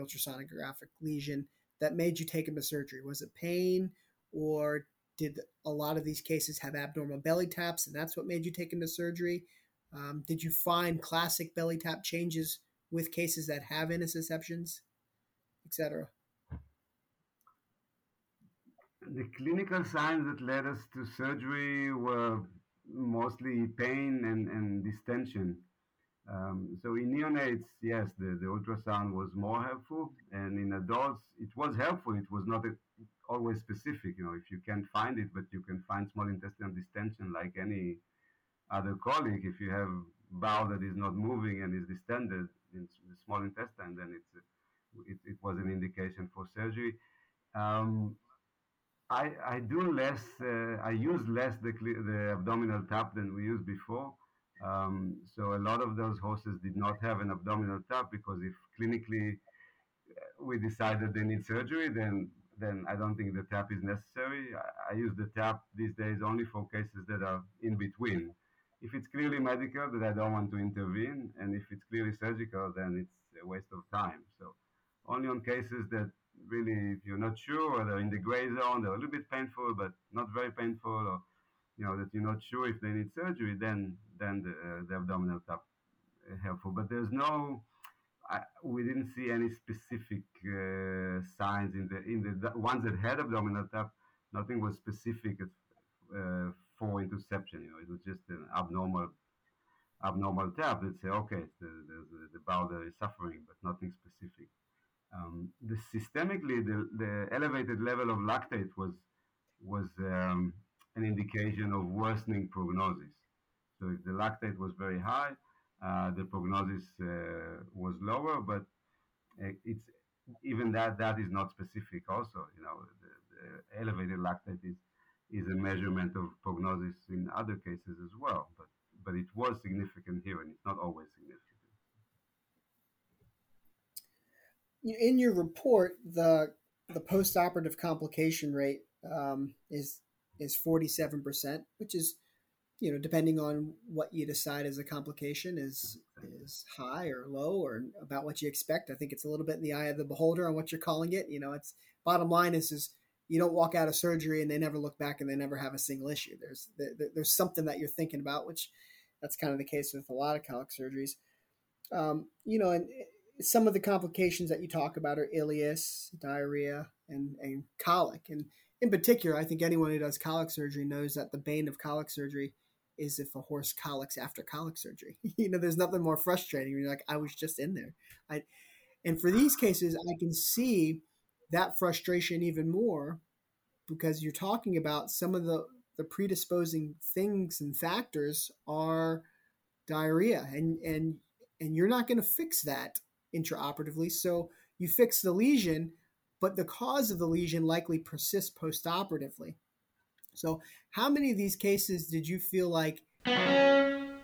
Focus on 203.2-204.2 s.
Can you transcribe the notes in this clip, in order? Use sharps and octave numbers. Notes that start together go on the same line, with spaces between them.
B3
F#3
C#4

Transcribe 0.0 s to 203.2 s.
ultrasonographic lesion that made you take them to surgery? Was it pain or did a lot of these cases have abnormal belly taps and that's what made you take them to surgery um, did you find classic belly tap changes with cases that have intussusceptions, etc. The clinical signs that led us to surgery were mostly pain and, and distension. Um, so in neonates, yes, the, the ultrasound was more helpful, and in adults, it was helpful. It was not a, always specific. You know, if you can't find it, but you can find small intestinal distension like any other colic, If you have bowel that is not moving and is distended, in the small intestine, then it's it, it was an indication for surgery. Um, I, I do less, uh, I use less the, the abdominal tap than we used before. Um, so a lot of those horses did not have an abdominal tap because if clinically uh, we decided they need surgery, then then I don't think the tap is necessary. I, I use the tap these days only for cases that are in between if it's clearly medical, that I don't want to intervene, and if it's clearly surgical, then it's a waste of time. So only on cases that really, if you're not sure, or they're in the gray zone, they're a little bit painful, but not very painful, or you know that you're not sure if they need surgery, then then the, uh, the abdominal tap helpful. But there's no, I, we didn't see any specific uh, signs in the in the, the, ones that had abdominal tap. Nothing was specific uh, for intussusception. You know, it was just an abnormal abnormal tap that say, okay, the, the, the bowel is suffering, but nothing specific. Um, the systemically, the, the elevated level of lactate was was um, an indication of worsening prognosis. So if the lactate was very high, uh, the prognosis uh, was lower, but uh, it's even that that is not specific. Also, you know, the, the elevated lactate is is a measurement of prognosis in other cases as well. But but it was significant here, and it's not always significant. In your report, the the postoperative complication rate um, is is forty seven percent, which is you know depending on what you decide as a complication is is high or low or about what you expect. I think it's a little bit in the eye of the beholder on what you're calling it. You know, it's bottom line is is you don't walk out of surgery and they never look back and they never have a single issue. There's there's something that you're thinking about, which that's kind of the case with a lot of colic surgeries. Um, you know, and some of the complications that you talk about are ileus, diarrhea, and, and colic. And in particular, I think anyone who does colic surgery knows that the bane of colic surgery is if a horse colics after colic surgery. you know, there's nothing more frustrating. You're like, I was just in there. I, and for these cases, I can see that frustration even more because you're talking about some of the, the predisposing things and factors are diarrhea and and and you're not going to fix that intraoperatively. So you fix the lesion but the cause of the lesion likely persists postoperatively. So, how many of these cases did you feel like